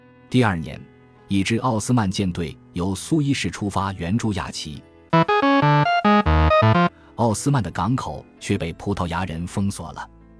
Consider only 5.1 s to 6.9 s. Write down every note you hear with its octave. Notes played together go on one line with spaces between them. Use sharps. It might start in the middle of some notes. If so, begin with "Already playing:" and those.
E3
G#4
C#4
D3
F5
G#3
D#2
D#5
A2
F3